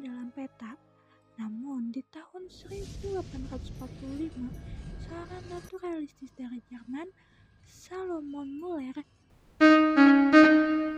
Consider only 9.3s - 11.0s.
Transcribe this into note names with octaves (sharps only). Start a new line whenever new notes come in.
D#4
C#4
D#4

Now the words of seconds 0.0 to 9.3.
dalam peta. Namun di tahun 1845, seorang naturalistis dari Jerman, Salomon Muller,